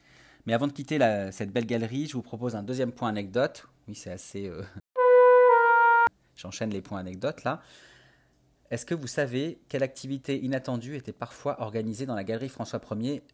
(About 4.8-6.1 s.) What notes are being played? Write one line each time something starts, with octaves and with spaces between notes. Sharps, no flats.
B4
A#4